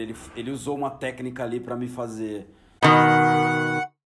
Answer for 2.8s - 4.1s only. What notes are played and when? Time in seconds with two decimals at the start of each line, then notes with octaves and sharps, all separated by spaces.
2.83 B2 D#3 F#5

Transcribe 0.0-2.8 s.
Ele, ele usou uma técnica ali para me fazer